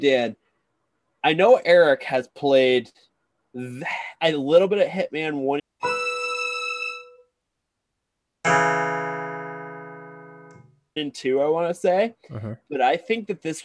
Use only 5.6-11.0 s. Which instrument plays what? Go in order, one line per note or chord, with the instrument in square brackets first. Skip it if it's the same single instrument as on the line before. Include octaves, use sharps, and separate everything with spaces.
[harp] B4 B5 [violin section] E6
[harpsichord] C#3 E3